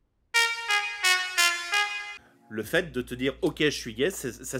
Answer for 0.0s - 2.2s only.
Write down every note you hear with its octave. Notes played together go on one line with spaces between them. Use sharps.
A#4
G#4
F#4
F4
G#4